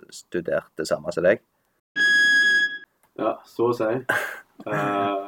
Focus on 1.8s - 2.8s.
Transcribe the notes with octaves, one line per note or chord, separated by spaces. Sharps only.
G#6